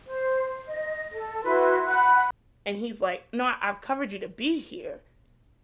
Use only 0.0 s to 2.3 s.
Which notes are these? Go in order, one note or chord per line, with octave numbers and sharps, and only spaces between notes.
C5
D#5
A4
E4 F#4 B4 C6
F#5 B5 F#6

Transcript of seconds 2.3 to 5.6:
And He's like, No, I've covered you to be here.